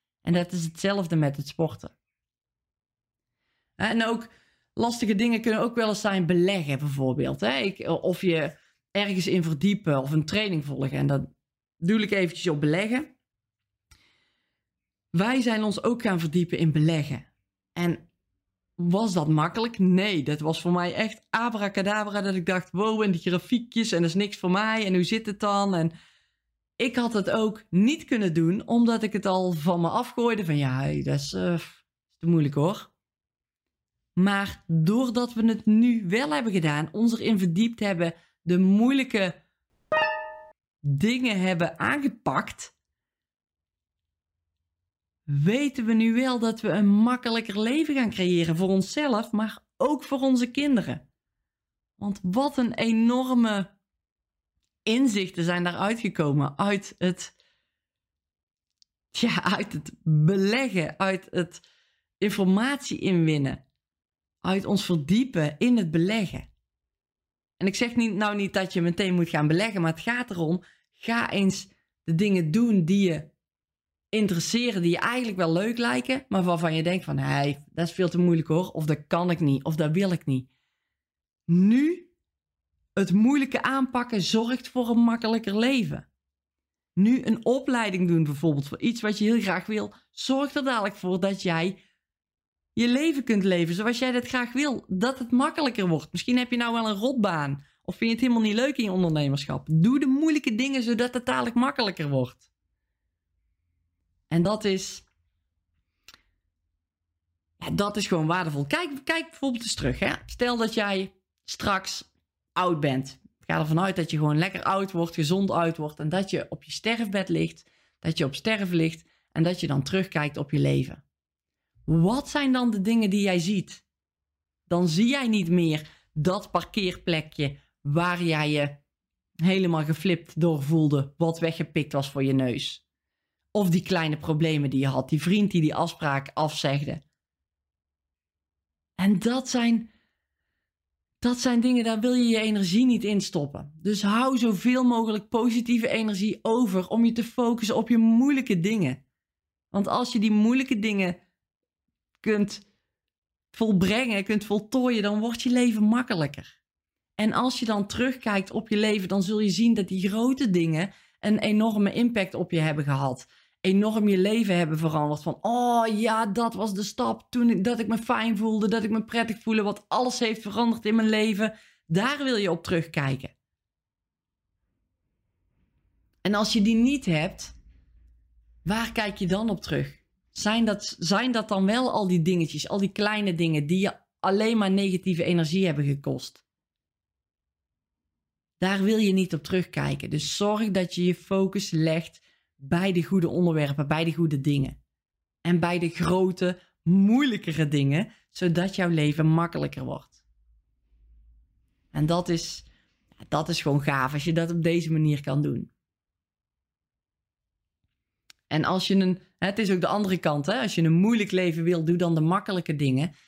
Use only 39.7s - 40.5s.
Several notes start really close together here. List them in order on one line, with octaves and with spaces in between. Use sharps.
D#5 A#5 A5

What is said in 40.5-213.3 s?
dingen hebben aangepakt, weten we nu wel dat we een makkelijker leven gaan creëren voor onszelf, maar ook voor onze kinderen. Want wat een enorme inzichten zijn daaruit gekomen uit het, ja, uit het beleggen, uit het informatie inwinnen, uit ons verdiepen in het beleggen. En ik zeg niet, nou niet dat je meteen moet gaan beleggen, maar het gaat erom, ga eens de dingen doen die je interesseren, die je eigenlijk wel leuk lijken, maar waarvan je denkt van, hé, dat is veel te moeilijk hoor, of dat kan ik niet, of dat wil ik niet. Nu het moeilijke aanpakken zorgt voor een makkelijker leven. Nu een opleiding doen bijvoorbeeld voor iets wat je heel graag wil, zorgt er dadelijk voor dat jij je leven kunt leven zoals jij dat graag wil. Dat het makkelijker wordt. Misschien heb je nou wel een rotbaan. Of vind je het helemaal niet leuk in je ondernemerschap. Doe de moeilijke dingen zodat het dadelijk makkelijker wordt. En dat is. Ja, dat is gewoon waardevol. Kijk, kijk bijvoorbeeld eens terug. Hè? Stel dat jij straks oud bent. Ga ervan uit dat je gewoon lekker oud wordt, gezond oud wordt. En dat je op je sterfbed ligt. Dat je op sterven ligt. En dat je dan terugkijkt op je leven. Wat zijn dan de dingen die jij ziet? Dan zie jij niet meer dat parkeerplekje waar jij je helemaal geflipt door voelde, wat weggepikt was voor je neus. Of die kleine problemen die je had, die vriend die die afspraak afzegde. En dat zijn, dat zijn dingen, daar wil je je energie niet in stoppen. Dus hou zoveel mogelijk positieve energie over om je te focussen op je moeilijke dingen. Want als je die moeilijke dingen kunt volbrengen, kunt voltooien, dan wordt je leven makkelijker. En als je dan terugkijkt op je leven, dan zul je zien dat die grote dingen een enorme impact op je hebben gehad. Enorm je leven hebben veranderd. Van, oh ja, dat was de stap toen dat ik me fijn voelde, dat ik me prettig voelde, wat alles heeft veranderd in mijn leven. Daar wil je op terugkijken. En als je die niet hebt, waar kijk je dan op terug? Zijn dat, zijn dat dan wel al die dingetjes, al die kleine dingen die je alleen maar negatieve energie hebben gekost? Daar wil je niet op terugkijken. Dus zorg dat je je focus legt bij de goede onderwerpen, bij de goede dingen. En bij de grote, moeilijkere dingen, zodat jouw leven makkelijker wordt. En dat is, dat is gewoon gaaf als je dat op deze manier kan doen. En als je een, het is ook de andere kant, hè? als je een moeilijk leven wil, doe dan de makkelijke dingen.